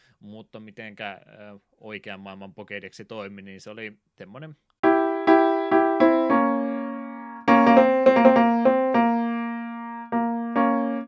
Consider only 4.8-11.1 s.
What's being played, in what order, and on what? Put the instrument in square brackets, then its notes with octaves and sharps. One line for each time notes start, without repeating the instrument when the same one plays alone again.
[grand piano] E4 G4
E4 G4
E4 G4
C4 E4
A#3 C#4
A#3 C#4
A#3
C4
C4
A#3
C4
A#3
C4
A#3
A#3
A#3 C#4